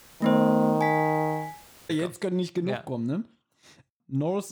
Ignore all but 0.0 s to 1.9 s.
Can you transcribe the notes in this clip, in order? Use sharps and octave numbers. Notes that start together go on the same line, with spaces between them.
D#3 A3 B3 C5
G#5 B6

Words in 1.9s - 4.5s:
jetzt können nicht genug Ja. kommen, ne? Norris